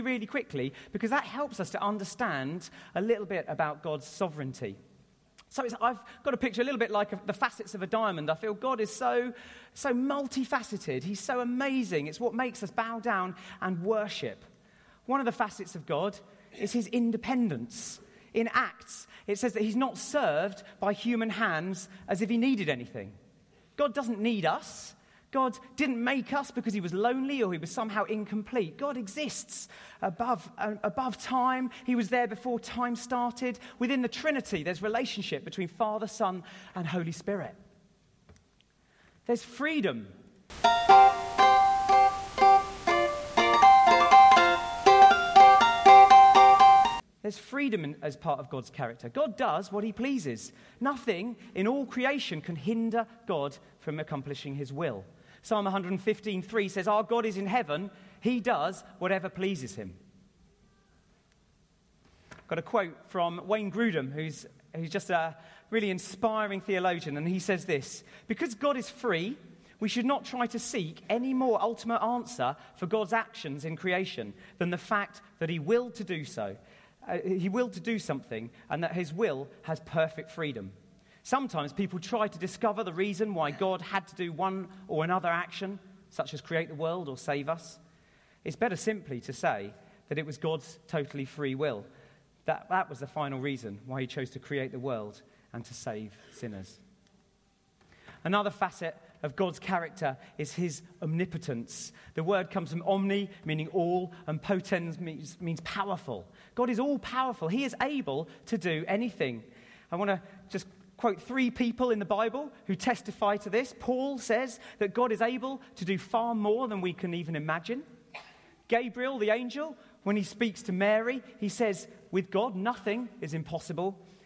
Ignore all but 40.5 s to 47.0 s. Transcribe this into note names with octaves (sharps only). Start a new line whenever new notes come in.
F5 A#5
G4 C5 F5 A#5
G4 C5 G5 C6
G4 C5
G4 C5
F4 A#4 D5
F4 A#4 D5 A#5 D6
A#5
G5 C6
F4 C5 F5 A#5
D6
G5 C6
C6
F4 C5 F5 A#5
G4 C5 G5
G5
F5
G4 C5 G5
F5 A#5
G4 C5
G5 C6
G4 C5 A#5 D6
G5 C6
A#5